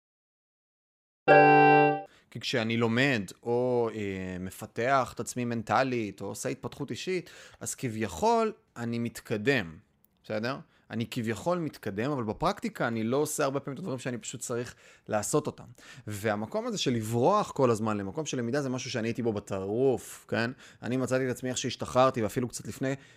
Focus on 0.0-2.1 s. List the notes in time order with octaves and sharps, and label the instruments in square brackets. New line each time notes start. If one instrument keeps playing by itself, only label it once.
[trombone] D3 [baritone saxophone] G4 [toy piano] B4 D5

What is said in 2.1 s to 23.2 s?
כי כשאני לומד או אה, מפתח את עצמי מנטלית או עושה התפתחות אישית, אז כביכול אני מתקדם, בסדר? אני כביכול מתקדם, אבל בפרקטיקה אני לא עושה הרבה פעמים את הדברים שאני פשוט צריך לעשות אותם. והמקום הזה של לברוח כל הזמן למקום של למידה זה משהו שאני הייתי בו בטירוף, כן? אני מצאתי את עצמי איך שהשתחררתי, ואפילו קצת לפני,